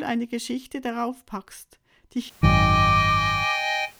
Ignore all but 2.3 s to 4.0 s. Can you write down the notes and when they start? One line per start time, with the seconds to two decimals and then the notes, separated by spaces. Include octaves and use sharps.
2.43 G#1 F#2 D#3 D#5 G5 G#5 D6